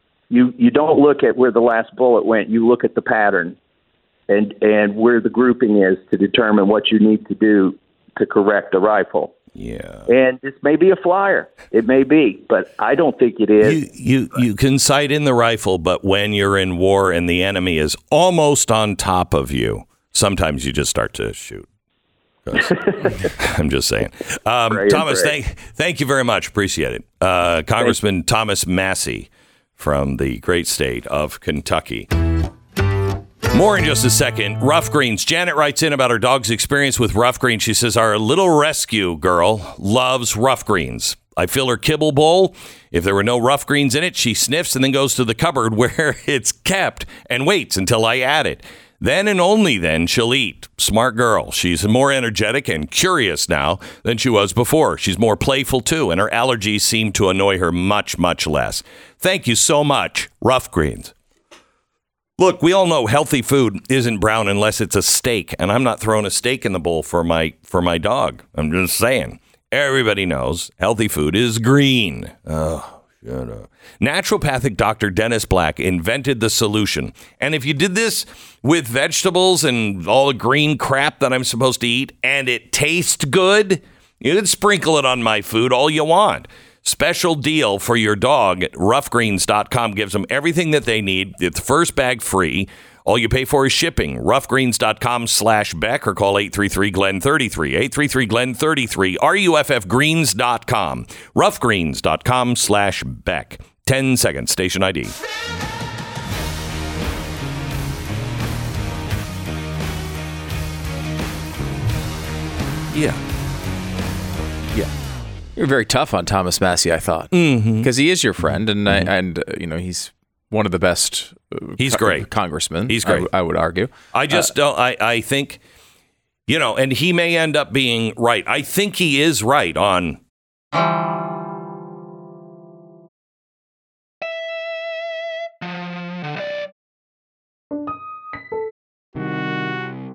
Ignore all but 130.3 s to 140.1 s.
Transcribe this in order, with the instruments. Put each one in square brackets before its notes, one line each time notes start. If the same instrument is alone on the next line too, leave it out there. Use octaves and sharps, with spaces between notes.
[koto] D3 E3 F3 G3
[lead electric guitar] E5
F3
D3
B1 D5
[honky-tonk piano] D4
D#6
B6
A4
[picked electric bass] C3 G3 [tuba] D#3 [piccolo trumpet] F#4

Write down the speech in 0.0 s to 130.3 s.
You you don't look at where the last bullet went. You look at the pattern, and and where the grouping is to determine what you need to do to correct the rifle. Yeah. And this may be a flyer. It may be, but I don't think it is. You, you you can sight in the rifle, but when you're in war and the enemy is almost on top of you, sometimes you just start to shoot. I'm just saying. Um, Pray Thomas, pray. thank thank you very much. Appreciate it. Uh, Congressman Thomas Massie from the great state of Kentucky. More in just a second. Ruff Greens. Janet writes in about her dog's experience with Ruff Greens. She says, Our little rescue girl loves Ruff Greens. I fill her kibble bowl. If there were no Ruff Greens in it, she sniffs and then goes to the cupboard where it's kept and waits until I add it. Then and only then she'll eat. Smart girl. She's more energetic and curious now than she was before. She's more playful too, and her allergies seem to annoy her much, much less. Thank you so much, Rough Greens. Look, we all know healthy food isn't brown unless it's a steak, and I'm not throwing a steak in the bowl for my for my dog. I'm just saying. Everybody knows healthy food is green. Oh, shut up. Naturopathic Dr. Dennis Black invented the solution. And if you did this with vegetables and all the green crap that I'm supposed to eat and it tastes good, you can sprinkle it on my food all you want. Special deal for your dog at ruffgreens.com gives them everything that they need. It's first bag free. All you pay for is shipping. Ruffgreens.com slash Beck or call 833-GLENN-33. 833-GLENN-33. RUFFGreens.com. Roughgreens.com slash Beck. 10 seconds. Station ID. Yeah. You're very tough on Thomas Massie, I thought, Mm-hmm. because he is your friend, and I, and uh, you know he's one of the best. Uh, He's great. congressmen. He's I great. w- I, would argue. I just don't. I, I think, you know, and he may end up being right. I think he is right on.